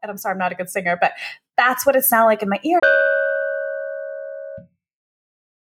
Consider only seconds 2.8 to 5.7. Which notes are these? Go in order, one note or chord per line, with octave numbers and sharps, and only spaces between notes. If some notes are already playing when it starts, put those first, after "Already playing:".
C#5 D#5 F#6 G6